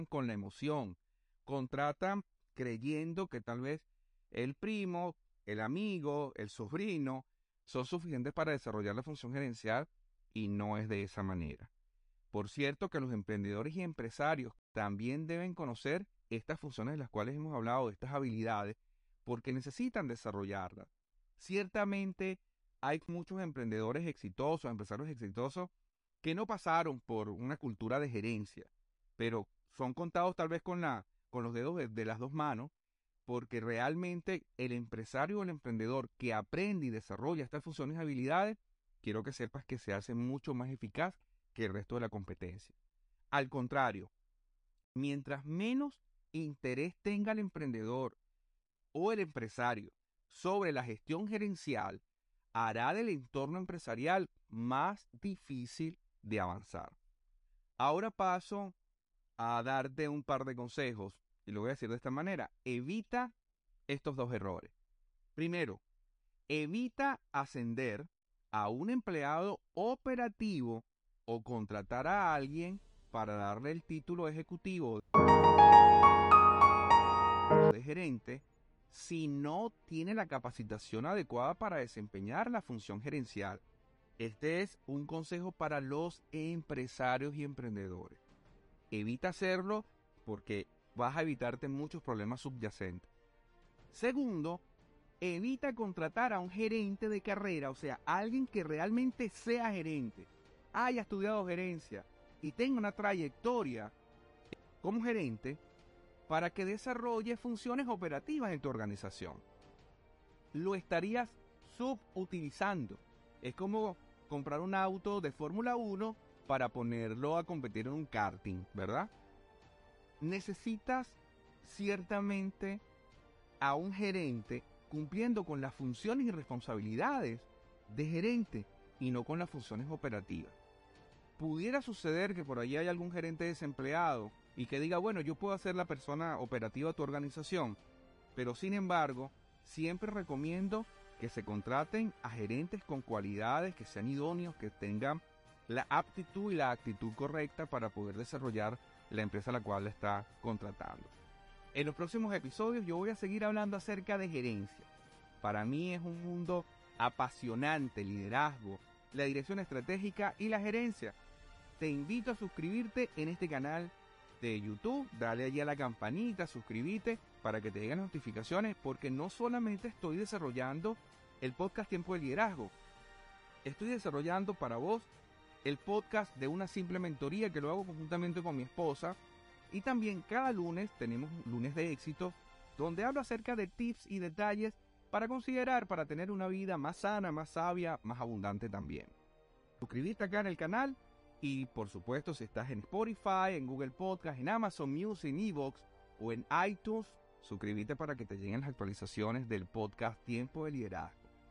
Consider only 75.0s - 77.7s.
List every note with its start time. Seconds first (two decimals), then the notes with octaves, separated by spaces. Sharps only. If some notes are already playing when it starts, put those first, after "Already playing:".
75.14 F2 D#3 G#3 C#6
75.28 A#5
75.44 A#5
75.58 G#5
75.72 A#5
76.03 C#6
76.31 D#6
76.61 C#6
76.90 A#5
77.50 D#3 G#3